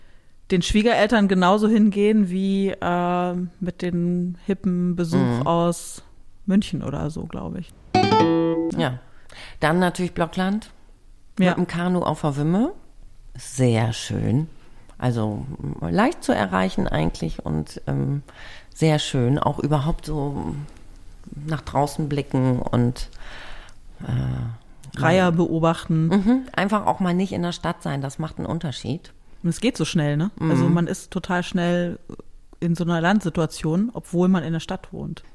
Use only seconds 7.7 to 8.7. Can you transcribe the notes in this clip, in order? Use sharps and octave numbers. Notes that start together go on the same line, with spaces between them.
F#4
G4
A4
E3